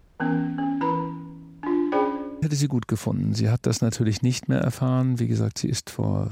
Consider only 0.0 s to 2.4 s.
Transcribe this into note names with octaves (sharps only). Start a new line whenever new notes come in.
E3 B3 C#4
C#4
E3 E4 B4 A#5 B5
D4 F4
C#4 G#4 C5 D5 G5 B5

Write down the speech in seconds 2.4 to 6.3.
hätte sie gut gefunden. Sie hat das natürlich nicht mehr erfahren. Wie gesagt, sie ist vor